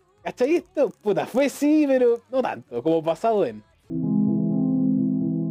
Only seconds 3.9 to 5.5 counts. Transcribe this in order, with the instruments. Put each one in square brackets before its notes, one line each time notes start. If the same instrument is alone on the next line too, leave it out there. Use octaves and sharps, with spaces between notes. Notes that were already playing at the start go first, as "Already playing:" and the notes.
Already playing: [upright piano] C#3 E3 C4
G#3
E3
C4
G#3
E3
E3